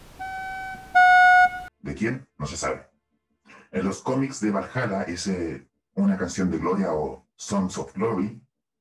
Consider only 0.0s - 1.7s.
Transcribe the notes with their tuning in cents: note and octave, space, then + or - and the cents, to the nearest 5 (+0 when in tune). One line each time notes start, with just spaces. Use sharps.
F#5 +45
F#5 -25